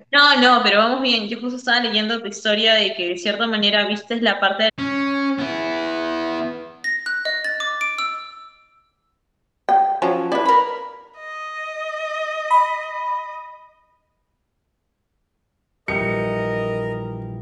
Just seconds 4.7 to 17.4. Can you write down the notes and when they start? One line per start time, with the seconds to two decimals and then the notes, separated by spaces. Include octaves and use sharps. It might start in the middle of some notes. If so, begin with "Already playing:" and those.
4.78 C#4
5.38 B3 E4
6.84 A#6
7.06 F#6
7.25 D#5
7.45 A6
7.60 D6
7.81 D7
7.98 E6
9.69 G5
10.02 F3 F#3 C#4
10.32 E4 B4 D5
10.45 A#4 B5
11.18 D#5
12.51 B5
15.88 A#1 E3 G3 A#4 D#5 C#7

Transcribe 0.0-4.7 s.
No, no, pero vamos bien. Yo justo estaba leyendo tu historia de que de cierta manera viste la parte de